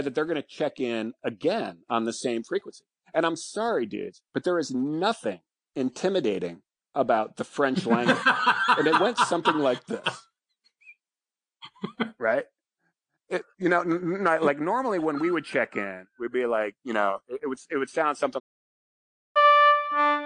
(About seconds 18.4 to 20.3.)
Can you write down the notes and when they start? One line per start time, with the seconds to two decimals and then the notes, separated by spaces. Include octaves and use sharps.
19.36 D5
19.94 D4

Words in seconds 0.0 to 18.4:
that they're going to check in again on the same frequency. And i'm sorry dudes but there is nothing intimidating about the french language. And it went something like this. Right? It, you know n- n- like normally when we would check in we'd be like you know it, it would it would sound something